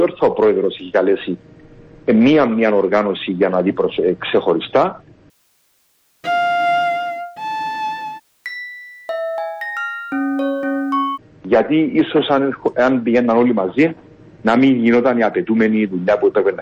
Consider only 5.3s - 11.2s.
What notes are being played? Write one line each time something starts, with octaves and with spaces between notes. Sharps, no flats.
F5
A5
B6
E5
G#5
A#6
F6
C#4
C#5
C#4
C#6